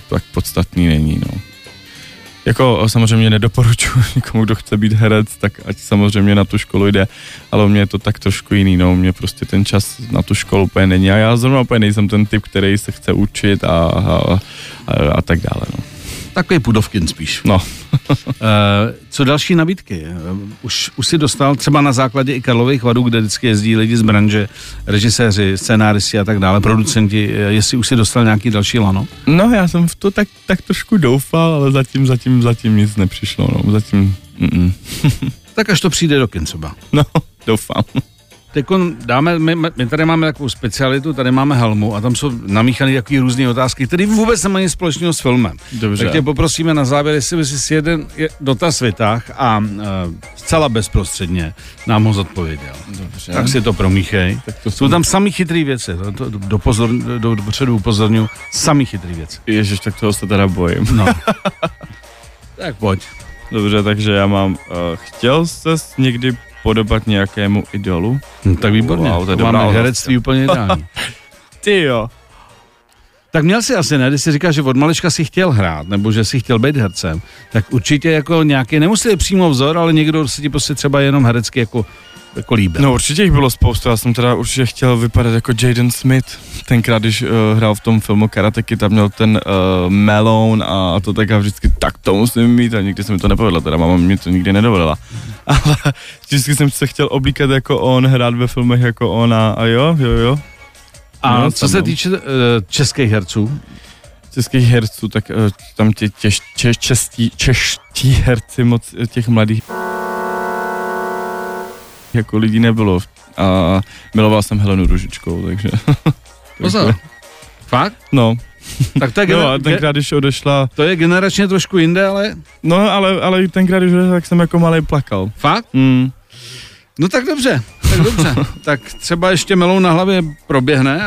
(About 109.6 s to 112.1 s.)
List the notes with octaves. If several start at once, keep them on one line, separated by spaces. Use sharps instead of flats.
F#3 A3 A#3 B4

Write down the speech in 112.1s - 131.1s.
jako lidí nebylo. A miloval jsem Helenu Ružičkou, takže... pozor, fakt? No, Tak to je, jo, gener- a tenkrát, když odešla, to je generačně trošku jinde, ale no ale, ale tenkrát, když odešla, tak jsem jako malý plakal. fakt? Hmm. No tak dobře, tak dobře. tak třeba ještě melou na hlavě proběhne,